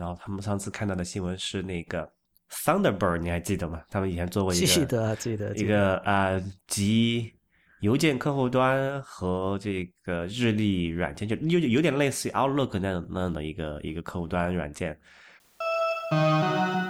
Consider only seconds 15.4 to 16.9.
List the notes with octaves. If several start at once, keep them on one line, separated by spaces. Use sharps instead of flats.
E5
D#3
F#3